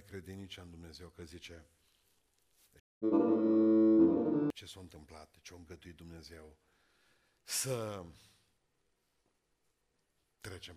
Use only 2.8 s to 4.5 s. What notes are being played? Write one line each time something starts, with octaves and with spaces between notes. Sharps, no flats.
A2
G2
A#2
A2
F2
G2
A#2
D#3
D3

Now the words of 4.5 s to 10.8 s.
ce s-a întâmplat, de ce a îngăduit Dumnezeu să trecem